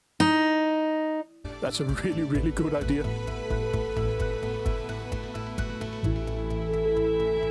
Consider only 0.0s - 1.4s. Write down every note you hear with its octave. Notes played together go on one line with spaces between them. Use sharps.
D#4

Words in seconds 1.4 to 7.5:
That's a really, really good idea.